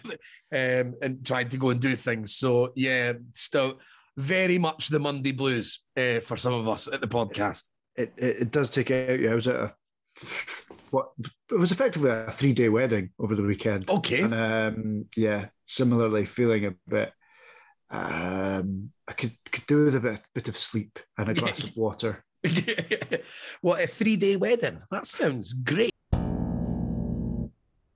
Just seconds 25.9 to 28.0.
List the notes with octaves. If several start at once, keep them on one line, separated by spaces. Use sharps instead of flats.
E1 A#1 E2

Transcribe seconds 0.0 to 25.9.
um, and tried to go and do things. So yeah, still very much the Monday blues uh, for some of us at the podcast. It, it, it does take out you. I was at a what it was effectively a three day wedding over the weekend. Okay, and um, yeah, similarly feeling a bit. Um, I could could do with a bit, bit of sleep and a glass of water. what a three day wedding! That sounds great.